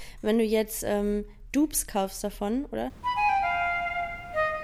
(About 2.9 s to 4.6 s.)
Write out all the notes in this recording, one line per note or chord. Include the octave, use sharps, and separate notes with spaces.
B5
G#5
G5
F5
D#5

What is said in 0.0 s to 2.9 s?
wenn du jetzt ähm, Dupes kaufst davon, oder?